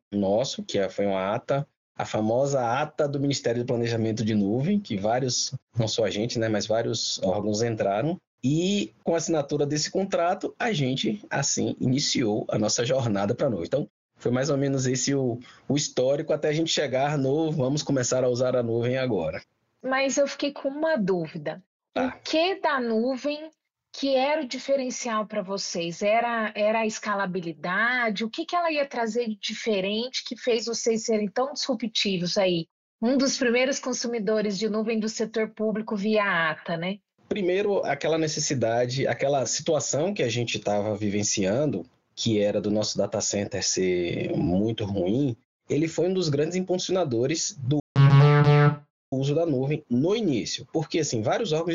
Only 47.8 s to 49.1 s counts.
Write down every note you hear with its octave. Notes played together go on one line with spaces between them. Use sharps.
C#3
C#3
D3
D3